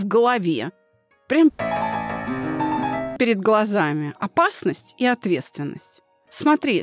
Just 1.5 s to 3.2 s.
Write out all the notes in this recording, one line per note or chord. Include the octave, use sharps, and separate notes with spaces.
A1 E5
G#5
A1
A5
A1 G#5
A1
C3
D#3
D#3 A5
A5
C3
G#5
E5